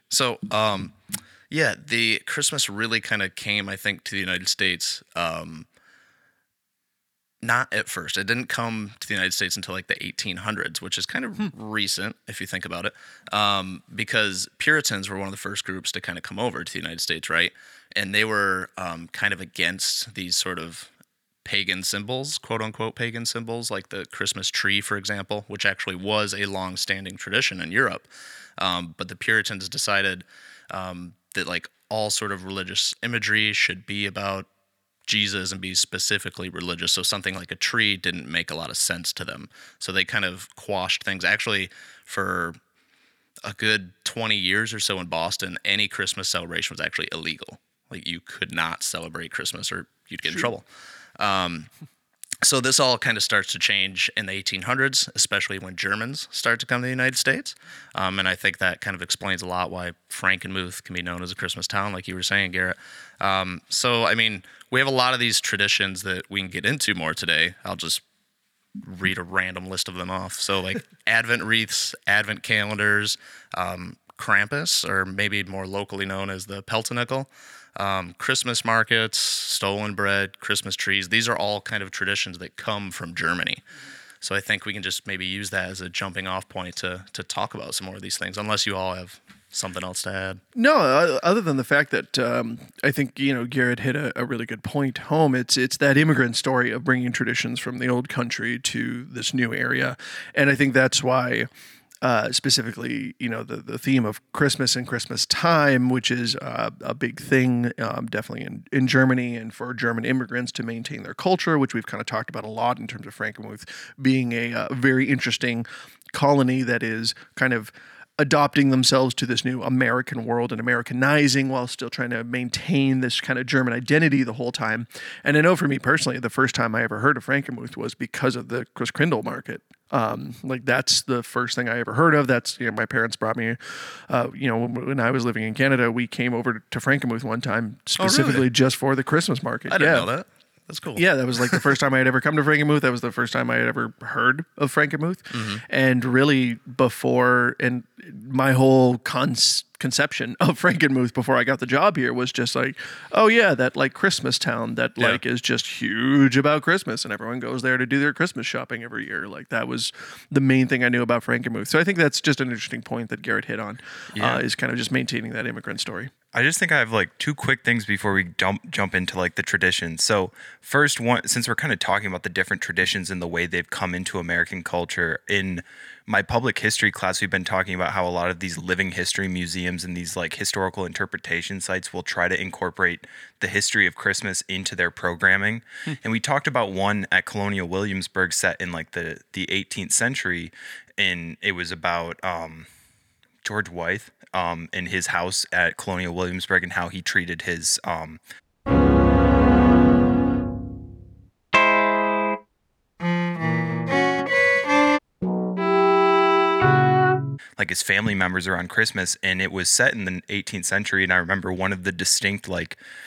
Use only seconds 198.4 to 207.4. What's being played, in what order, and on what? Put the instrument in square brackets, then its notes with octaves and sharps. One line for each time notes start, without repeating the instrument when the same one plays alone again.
[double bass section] G#1 C#2 F#2 F3 B3 C#4
[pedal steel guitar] G#3 E4 C5
[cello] F3
A#2 E3
C#4 F#4
B4 C#5
D4 C5
[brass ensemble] B1 [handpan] F#3 A#4
[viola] E4 [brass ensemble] G4
[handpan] A#2 C#3 [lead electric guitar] F#4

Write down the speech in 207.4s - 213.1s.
like his family members around Christmas. And it was set in the 18th century. And I remember one of the distinct like